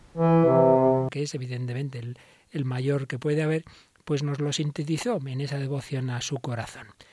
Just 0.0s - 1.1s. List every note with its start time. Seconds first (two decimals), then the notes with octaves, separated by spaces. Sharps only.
0.17 E3
0.45 C3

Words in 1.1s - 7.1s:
que es evidentemente el, el mayor que puede haber, pues nos lo sintetizó en esa devoción a su corazón.